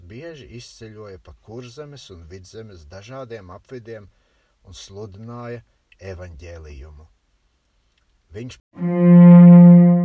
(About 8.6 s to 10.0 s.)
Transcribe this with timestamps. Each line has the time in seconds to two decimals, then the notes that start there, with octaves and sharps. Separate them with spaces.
8.77 F3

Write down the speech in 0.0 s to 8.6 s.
bieži izceļoja pa kurzemes un vidzemes dažādiem apvidiem un sludināja evaņģēlījumu. Viņš